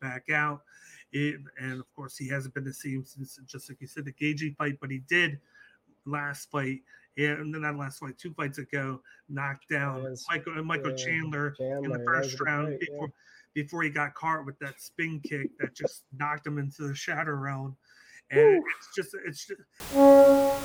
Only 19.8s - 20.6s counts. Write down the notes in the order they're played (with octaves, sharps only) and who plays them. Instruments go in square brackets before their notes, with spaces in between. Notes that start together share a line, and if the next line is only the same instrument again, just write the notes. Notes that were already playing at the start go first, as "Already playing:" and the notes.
[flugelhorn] C#4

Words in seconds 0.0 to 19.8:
back out. It, and of course, he hasn't been the same since, just like you said, the Gaethje fight, but he did last fight. Yeah, and then that last fight, two fights ago, knocked down Yes. Michael, Michael Yeah, Chandler, in the first a good round yeah. before before he got caught with that spin kick that just knocked him into the shadow realm. And it's just it's just